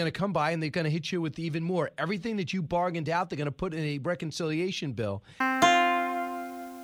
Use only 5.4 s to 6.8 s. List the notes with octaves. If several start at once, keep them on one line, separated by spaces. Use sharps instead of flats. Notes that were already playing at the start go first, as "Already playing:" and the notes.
Already playing: C4
F4